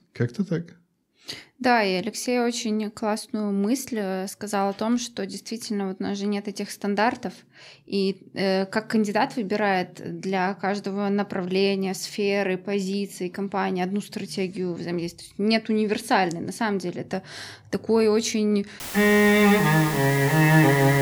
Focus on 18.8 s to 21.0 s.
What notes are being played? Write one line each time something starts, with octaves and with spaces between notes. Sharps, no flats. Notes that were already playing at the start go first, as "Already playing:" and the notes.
G#3
D#3
C#3
D#3
C#3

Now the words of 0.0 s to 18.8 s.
Как-то так. Да, и Алексей очень классную мысль э, сказал о том, что действительно вот у нас же нет этих стандартов, и э, как кандидат выбирает для каждого направления, сферы, позиции, компании одну стратегию взаимодействия. Нет универсальной, на самом деле это такой очень